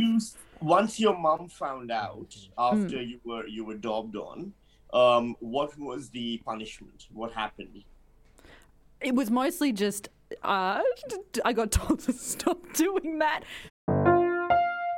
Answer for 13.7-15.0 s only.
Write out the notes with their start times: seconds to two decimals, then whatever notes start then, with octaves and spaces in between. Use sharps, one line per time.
13.88 G1
14.06 F4
14.50 F5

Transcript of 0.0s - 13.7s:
you, once your mom found out after Hmm. you were you were dobbed on, um, what was the punishment? What happened? It was mostly just uh, I got told to stop doing that.